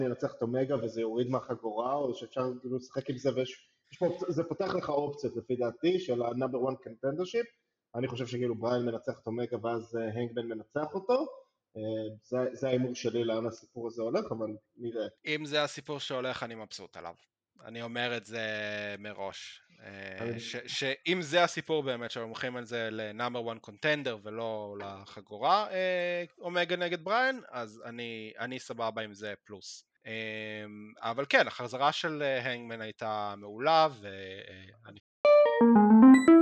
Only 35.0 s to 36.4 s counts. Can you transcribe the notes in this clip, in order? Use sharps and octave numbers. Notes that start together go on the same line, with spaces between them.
D5
A#4
A#3
G#3
A3
C4
B6
E4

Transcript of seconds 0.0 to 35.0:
ינצח את אומגה וזה יוריד מהחגורה, או שאפשר כאילו לשחק עם זה, ויש פה, זה פותח לך אופציות לפי דעתי של ה-number one contendership, אני חושב שכאילו בריין מנצח את אומגה ואז הנגמן אה, מנצח אותו, אה, זה, ההימור שלי לאן הסיפור הזה הולך, אבל נראה. אם זה הסיפור שהולך, אני מבסוט עליו. אני אומר את זה מראש. אה, שאם זה הסיפור באמת, שהם הולכים על זה לנאמר 1 קונטנדר ולא לחגורה אומגה נגד בריין, אז אני, אני סבבה עם זה פלוס. אה, אבל כן, החזרה של הנגמן הייתה מעולה, ואני